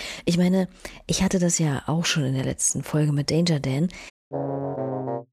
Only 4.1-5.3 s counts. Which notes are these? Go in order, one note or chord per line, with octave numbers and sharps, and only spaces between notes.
E2 C#3
F2
F#2
A2 C3
G#2
A#2